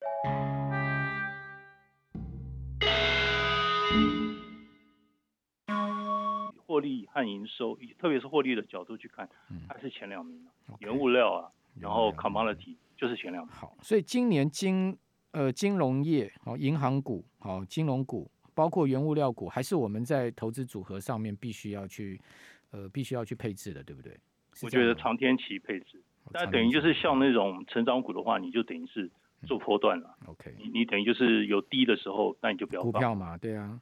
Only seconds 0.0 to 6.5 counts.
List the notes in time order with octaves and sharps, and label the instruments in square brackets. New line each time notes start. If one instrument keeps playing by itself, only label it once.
[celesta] C#5 E5 G#5
[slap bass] C#2 C#3
[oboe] G4
[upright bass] C2
[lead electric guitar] G#4 E5
[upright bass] A3 D4
[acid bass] G#3 [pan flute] C#6